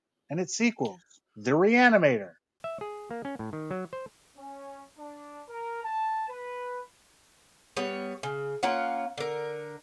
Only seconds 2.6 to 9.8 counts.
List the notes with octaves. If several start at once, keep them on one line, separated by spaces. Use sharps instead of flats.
E5
G#4
A#3
C#4
A2
D#3
F#3
C5
C#4
D4
A#4
A5
B4
G3 B3 C#5
C#3
A#3 C#4 F4 F#5
D3 A#4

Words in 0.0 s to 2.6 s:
and its sequels, The Reanimator.